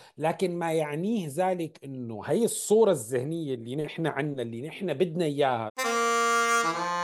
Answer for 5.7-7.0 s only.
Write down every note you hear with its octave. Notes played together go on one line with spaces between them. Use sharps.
C4
A#3
E3
F3